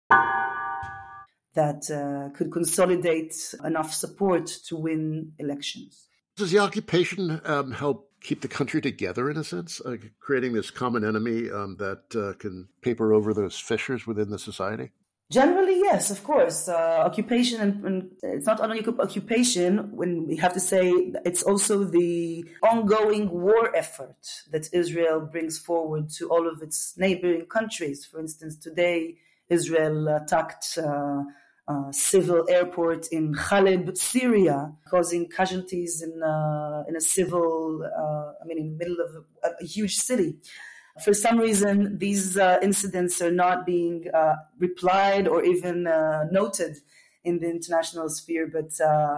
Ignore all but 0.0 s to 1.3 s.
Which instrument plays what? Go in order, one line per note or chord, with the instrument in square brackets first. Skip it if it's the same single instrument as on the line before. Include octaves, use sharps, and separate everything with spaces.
[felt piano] G5 A#5 C6 D6 F#6 G#6